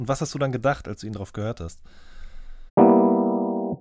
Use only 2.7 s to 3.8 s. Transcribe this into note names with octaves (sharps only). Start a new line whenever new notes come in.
G3 A#3 B3 E4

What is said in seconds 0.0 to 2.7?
Und was hast du dann gedacht, als du ihn drauf gehört hast?